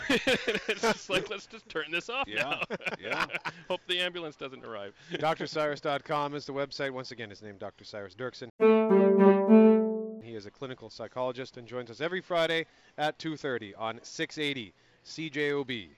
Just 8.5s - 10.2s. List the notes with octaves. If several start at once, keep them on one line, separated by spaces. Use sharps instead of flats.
A3
G3
G3
A3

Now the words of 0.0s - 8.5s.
it's just like, let's just turn this off Yeah, now. yeah. Hope the ambulance doesn't arrive. DrSyras.com is the website. Once again, his name Dr. Syras Derksen.